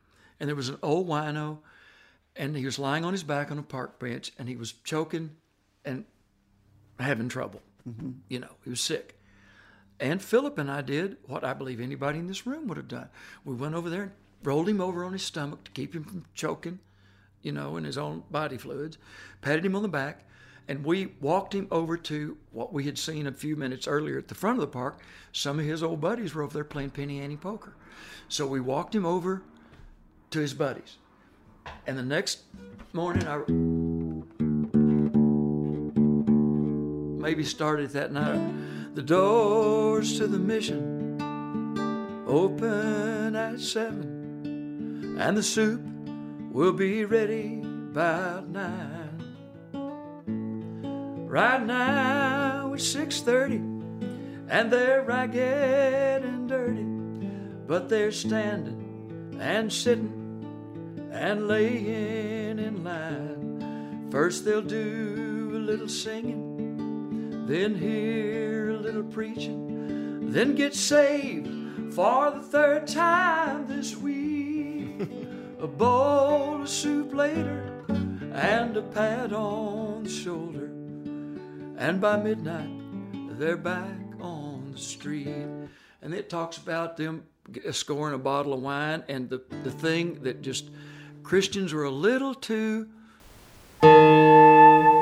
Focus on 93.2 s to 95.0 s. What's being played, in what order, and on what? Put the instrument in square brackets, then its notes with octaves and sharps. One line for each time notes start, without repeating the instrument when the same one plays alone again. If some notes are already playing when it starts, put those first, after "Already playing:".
[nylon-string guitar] D#3 [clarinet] A5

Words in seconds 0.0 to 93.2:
and there was an old wino, and he was lying on his back on a park bench, and he was choking, and having trouble. You know, he was sick. And Philip and I did what I believe anybody in this room would have done. We went over there and rolled him over on his stomach to keep him from choking, you know, in his own body fluids, patted him on the back, and we walked him over to what we had seen a few minutes earlier at the front of the park. Some of his old buddies were over there playing penny ante poker. So we walked him over to his buddies. And the next morning, I maybe started that night. The doors to the mission open at seven, and the soup will be ready by nine. Right now it's six thirty, and they're ragged and dirty, but they're standing and sitting and laying in line. First they'll do a little singing, then hear a little preaching, then get saved for the third time this week. a bowl of soup later and a pat on the shoulder. And by midnight, they're back on the street. And it talks about them scoring a bottle of wine. And the, the thing that just Christians were a little too